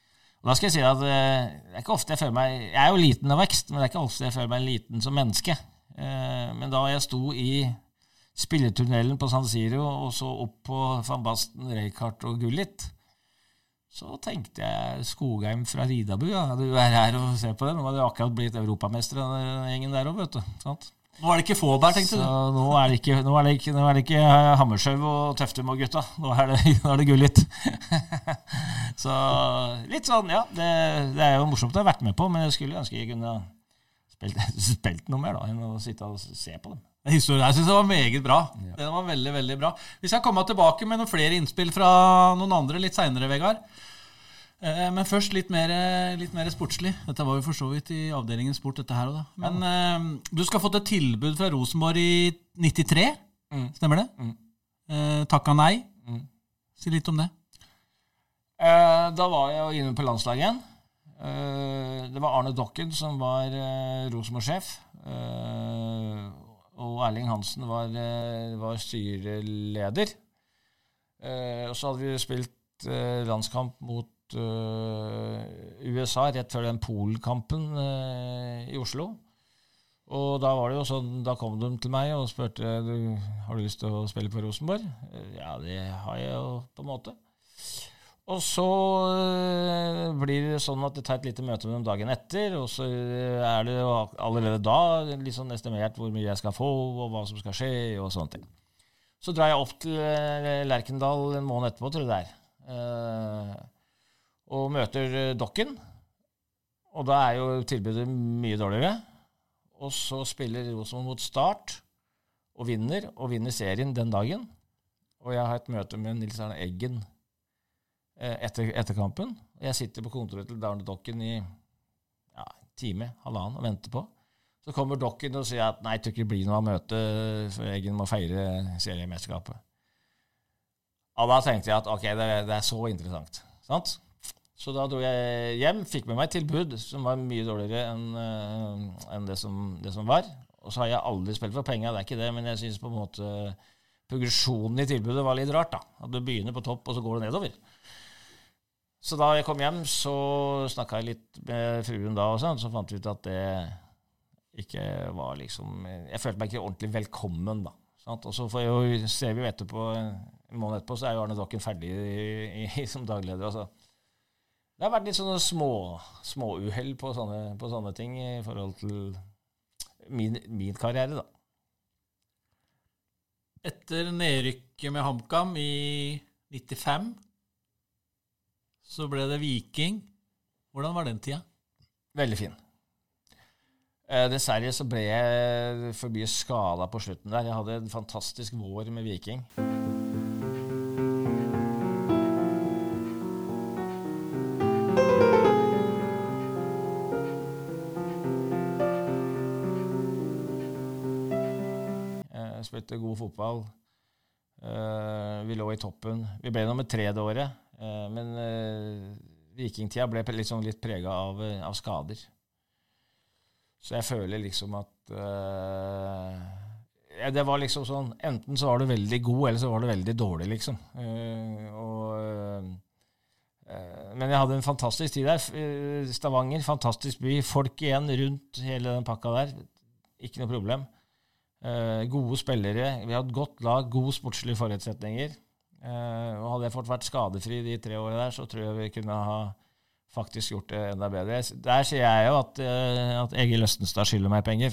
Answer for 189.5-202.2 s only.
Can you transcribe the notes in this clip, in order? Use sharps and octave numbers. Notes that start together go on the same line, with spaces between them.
A2 C4
A2
A2
C3
C3
C3
A#2
A#2
F#3
A#2 E4
F3
A#2
A#2
F#3
A#2
F#3 F#4
D#3
C3
A2 G4
F#3
C5
B4
A2 A#4
A4
C3 G#4
G3
G3
C3
F3
F3
C#3 A#4
C#3
E3
F3
C3
F3
F3 D5
C3
C3
F#3
C3
D#3
C3
C3
C3
G3 E5
G3
G3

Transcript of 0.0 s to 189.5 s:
Og da skal jeg si at eh, det er ikke ofte jeg føler meg Jeg er jo liten av vekst, men det er ikke ofte jeg føler meg liten som menneske. Eh, men da jeg sto i spilletunnelen på San Siro og så opp på van Basten, Røykart og Gullit, så tenkte jeg Skogheim fra Ridabu. Ja, du er her og ser på det. Nå hadde jeg akkurat blitt europamester, den gjengen der òg, vet du. Sant? Nå er det ikke Fåberg, tenkte så du? Nå er det ikke, nå er det ikke, nå er det ikke eh, Hammershaug og Tøftum og gutta. Nå er det, nå er det Gullit. så litt sånn, ja. Det, det, er jo morsomt å ha vært med på, men jeg skulle ønske jeg kunne spilt, spilt noe mer da, enn å sitte og se på dem. Historien her synes jeg var meget bra. Ja. Den var veldig, veldig bra. Vi skal komme tilbake med noen flere innspill fra noen andre litt seinere, Vegard. Eh, men først litt mer, litt mer, sportslig. Dette var jo for så vidt i avdelingen sport, dette her òg, da. Men ja. uh, du skal ha fått et tilbud fra Rosenborg i 93, mm. stemmer det? Mm. Uh, takka nei. Mm. Si litt om det. Uh, da var jeg jo inne på landslaget igjen. det var Arne Dokken som var Rosenborg-sjef. og Erling Hansen var, var styreleder. og så hadde vi spilt landskamp mot uh, USA rett før den Polkampen uh, i Oslo. Og da var det jo sånn, da kom de til meg og spurte har du lyst til å spille på Rosenborg. Ja, det har jeg jo på en måte. Og så blir det sånn at jeg tar et lite møte med dem dagen etter, og så er det jo allerede da sånn estimert hvor mye jeg skal få, og hva som skal skje, og sånne ting. Så drar jeg opp til Lerkendal en måned etterpå, tror jeg det er. Og møter eh, Dokken. Og da er jo tilbudet mye dårligere. Og så spiller Rosenborg mot Start og vinner, og vinner serien den dagen. Og jeg har et møte med Nils Arne Eggen eh, etter, etter kampen. Jeg sitter på kontoret til Darne Dokken i ja, en time, halvannen, og venter på. Så kommer Dokken og sier at nei, det ikke blir noe av møtet, for Eggen må feire seriemesterskapet. Og da tenkte jeg at ok, det, det er så interessant. Sant? Så da dro jeg hjem, fikk med meg et tilbud som var mye dårligere enn uh, en det, det, som var. Og så har jeg aldri spilt for penger, det er ikke det, men jeg syns på en måte progresjonen i tilbudet var litt rart. da. At du begynner på topp, og så går du nedover. Så da jeg kom hjem, så snakka jeg litt med fruen da, og sånn, så fant vi ut at det ikke var liksom Jeg følte meg ikke ordentlig velkommen, da. Sant? Og så jo, ser vi jo etterpå, en måned etterpå, så er jo Arne Dokken ferdig i, i, som dagleder. altså det har vært litt sånne småuhell små på, sånne, på sånne ting i forhold til min, min karriere, da. Etter nedrykket med HamKam i 95 så ble det Viking. Hvordan var den tida? Veldig fin. Eh, dessverre så ble jeg for mye skada på slutten der. Jeg hadde en fantastisk vår med Viking.